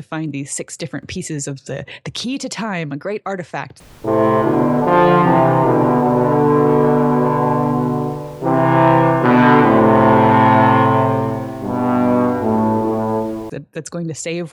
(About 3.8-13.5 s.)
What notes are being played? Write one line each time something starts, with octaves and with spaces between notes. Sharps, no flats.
A2 C3
B2 D3
D3 F3
C3 E3
B2 D3
B2 D3
C3 E3
B2 D3
A2 C3
G2 B2
A2
A2